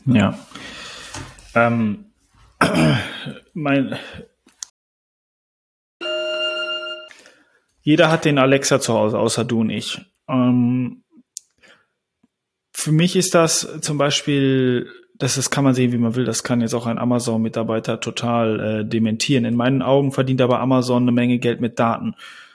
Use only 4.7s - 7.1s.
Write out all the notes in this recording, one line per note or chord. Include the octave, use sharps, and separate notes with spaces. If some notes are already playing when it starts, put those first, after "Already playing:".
F4 D#5 F6